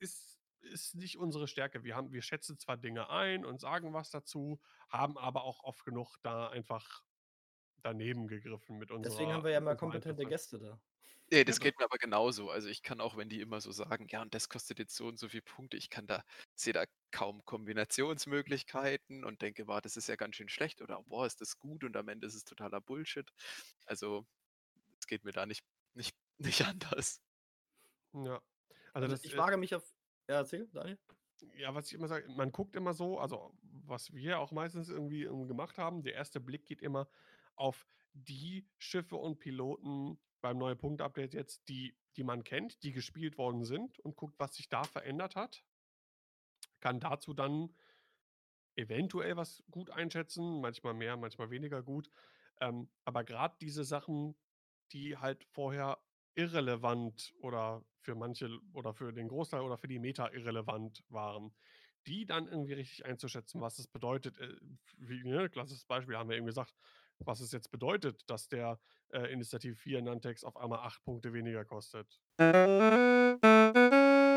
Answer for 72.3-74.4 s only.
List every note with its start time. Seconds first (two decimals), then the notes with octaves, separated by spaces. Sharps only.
72.39 E3
72.53 F#3
72.66 G3
72.80 A3
72.90 A3
72.96 B3
73.43 A3
73.75 B3
73.92 C#4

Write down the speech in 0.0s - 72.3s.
ist ist nicht unsere Stärke. Wir haben wir schätzen zwar Dinge ein und sagen was dazu, haben aber auch oft genug da einfach daneben gegriffen mit Deswegen haben unserer wir ja unserer kompetente. Gäste da. Ne, das Genau. geht mir aber genauso. Also, ich kann auch, wenn die immer so sagen: „Ja, und das kostet jetzt so und so viel Punkte“, ich kann da sehe da kaum Kombinationsmöglichkeiten und denke: „Boah, das ist ja ganz schön schlecht“ oder: „Boah, ist das gut“ und am Ende ist es totaler Bullshit. Also, es geht mir da nicht nicht nicht anders. Ja. Also, Also, das, ich äh wage mich auf ja, erzähl, Daniel. Ja, was ich immer sage, man guckt immer so also, was wir auch meistens irgendwie, ähm, gemacht haben, der erste Blick geht immer auf die Schiffe und Piloten beim Neue-Punkte-Update jetzt, die die man kennt, die gespielt worden sind und guckt, was sich da verändert hat. Kann dazu dann eventuell was gut einschätzen, manchmal mehr, manchmal weniger gut. Ähm, aber grad diese Sachen, die halt vorher irrelevant oder für manche oder für den Großteil oder für die Meta irrelevant waren, die dann irgendwie richtig einzuschätzen, was es bedeutet, äh, wie ne, klassisches Beispiel haben wir eben gesagt, was es jetzt bedeutet, dass der, äh, Initiative 4 Nantex auf einmal 8 Punkte weniger kostet,